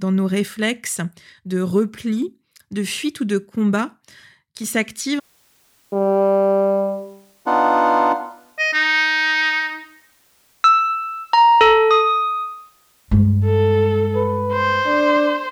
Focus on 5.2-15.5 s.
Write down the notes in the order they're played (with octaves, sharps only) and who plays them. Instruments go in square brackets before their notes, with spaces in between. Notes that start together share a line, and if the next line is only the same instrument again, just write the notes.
[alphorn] G3
[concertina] B3 D4 D#4 F4 F#5
[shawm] D#5
D#4
[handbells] E6
A#5
A4
D#6
[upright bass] G2 G#3
[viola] A4
[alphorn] B4
[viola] C5
[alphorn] D4